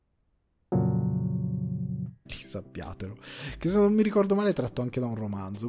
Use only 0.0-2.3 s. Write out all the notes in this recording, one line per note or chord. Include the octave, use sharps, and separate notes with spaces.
F2 A#2 C#3 F3 F#3